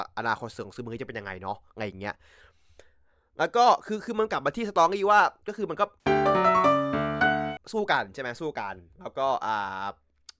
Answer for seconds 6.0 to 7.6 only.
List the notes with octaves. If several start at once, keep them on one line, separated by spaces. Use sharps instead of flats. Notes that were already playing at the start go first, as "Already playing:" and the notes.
D2 G4 G5
D5 D6
F#3
E5 E6
C#6
C#3 D5 D6
D2
D2 F#5 F#6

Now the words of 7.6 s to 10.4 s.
สู้กันใช่ไหมสู้กัน แล้วก็อ่า